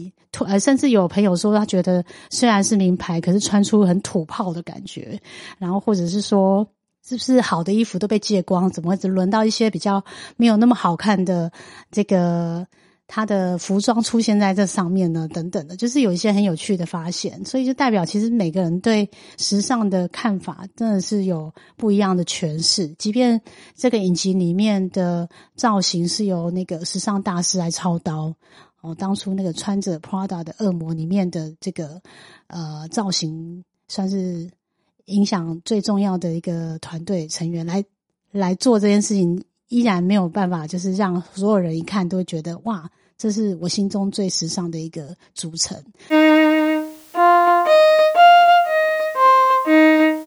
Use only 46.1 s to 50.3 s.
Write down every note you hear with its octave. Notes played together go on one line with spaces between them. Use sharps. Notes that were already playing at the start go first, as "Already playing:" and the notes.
Already playing: D#4
F4
D#5
F5
D#5
C5
D#4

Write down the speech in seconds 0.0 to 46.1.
土，呃，甚至有朋友说他觉得虽然是名牌，可是穿出很土炮的感觉，然后或者是说。是不是好的衣服都被借光？怎么会只轮到一些比较没有那么好看的这个他的服装出现在这上面呢？等等的，就是有一些很有趣的发现，所以就代表其实每个人对时尚的看法真的是有不一样的诠释。即便这个影集里面的造型是由那个时尚大师来操刀，哦，当初那个穿着 Prada 的恶魔里面的这个 呃造型算是。影响最重要的一个团队成员来来做这件事情，依然没有办法，就是让所有人一看都觉得哇，这是我心中最时尚的一个组成。